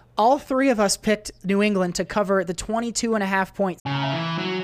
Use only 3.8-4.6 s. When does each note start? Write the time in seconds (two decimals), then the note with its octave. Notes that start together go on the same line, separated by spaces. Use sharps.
3.86 C#3 G#5
3.94 A#5
4.02 E5 G#5
4.12 E3
4.38 F#3